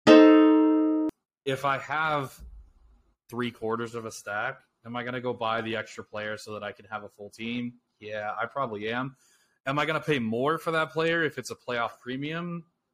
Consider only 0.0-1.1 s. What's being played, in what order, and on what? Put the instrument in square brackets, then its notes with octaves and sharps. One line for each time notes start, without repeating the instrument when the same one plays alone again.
[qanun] D#4 A4 C5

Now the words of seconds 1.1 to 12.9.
if I have three quarters of a stack, Am I to go buy the extra player so that I can have a full team? Yeah, I probably am. Am I to pay more for that player if it's a playoff premium?